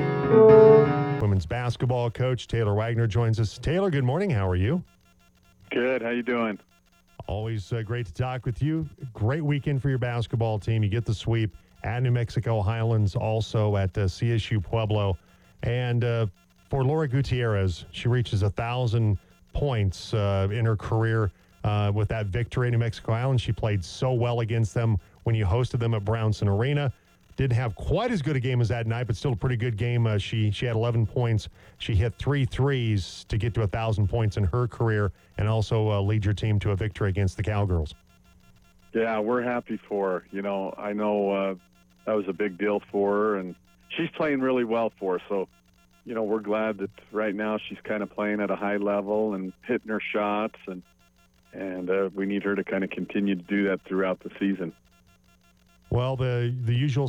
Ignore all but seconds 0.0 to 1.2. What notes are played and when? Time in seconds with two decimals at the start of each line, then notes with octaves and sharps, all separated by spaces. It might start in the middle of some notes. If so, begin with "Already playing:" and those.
Already playing: C#3 E3 F#3
0.23 C#3
0.31 B2 A3
0.49 C#3
0.66 D3
0.85 D3